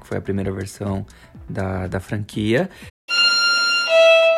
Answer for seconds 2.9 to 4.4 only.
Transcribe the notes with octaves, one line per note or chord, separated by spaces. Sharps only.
F6
E5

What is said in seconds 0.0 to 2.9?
Que foi a primeira versão da, da franquia.